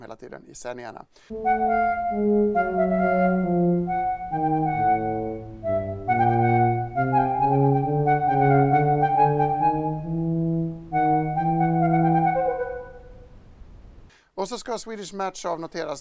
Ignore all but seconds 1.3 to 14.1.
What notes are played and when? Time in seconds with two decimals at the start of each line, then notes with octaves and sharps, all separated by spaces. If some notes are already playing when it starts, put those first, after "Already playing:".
Already playing: A3
1.45 F#5
1.67 F5
2.11 G#3
2.55 F#3 F5
2.77 E5
2.89 E5
2.99 F#3 F5
3.44 F3
3.88 F#5
4.32 D#3 G5
4.42 G5
4.53 G5
4.65 F#5
4.76 A2
5.64 G2 E5
6.08 A#2 F#5
6.19 G5
6.29 G5
6.41 F#5
6.96 C3 F5
7.12 G#5
7.18 G5
7.40 C#3 G#5
7.51 G5
7.62 G5
7.73 G5
7.84 D3
8.06 F#5
8.27 C#3 G5
8.39 F#5
8.50 F5
8.72 D3 F#5
9.01 G5
9.16 D3 G#5
9.38 G5
9.60 D#3 G#5
10.04 E3
10.92 D#3 F#5
11.36 E3 G5
11.59 F#5
11.81 F5
11.91 F#5
12.03 G5
12.13 G5
12.25 F#5
12.35 C5
12.47 B4
12.58 B4